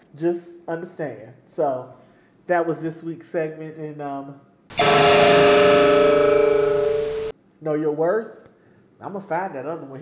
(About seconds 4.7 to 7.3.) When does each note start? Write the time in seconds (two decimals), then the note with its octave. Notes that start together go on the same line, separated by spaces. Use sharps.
4.79 G#4 A4 D5 F5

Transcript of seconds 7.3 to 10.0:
Know Your Worth. I'm gonna find that other one.